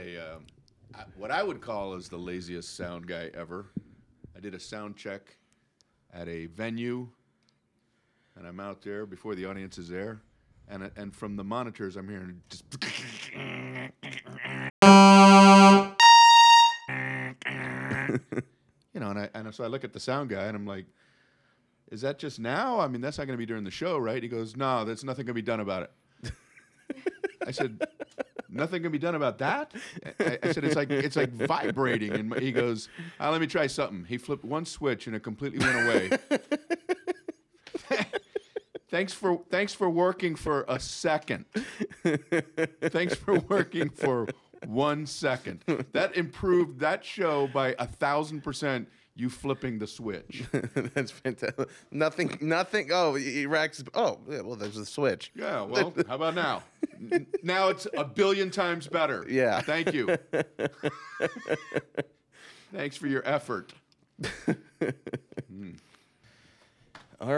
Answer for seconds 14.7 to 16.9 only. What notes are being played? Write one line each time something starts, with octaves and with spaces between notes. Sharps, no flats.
G3
A#5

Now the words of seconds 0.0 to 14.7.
a um, what I would call is the laziest sound guy ever. I did a sound check at a venue, and I'm out there before the audience is there, and and from the monitors I'm hearing just.